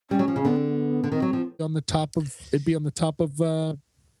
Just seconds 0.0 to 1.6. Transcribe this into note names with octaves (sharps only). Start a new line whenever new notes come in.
G3 C#4
F#3
F3
C#3
D3 B3
C4
B3
D3
D#3 C4
F#3
F3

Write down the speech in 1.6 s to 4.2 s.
on the top of it'd be on the top of uh,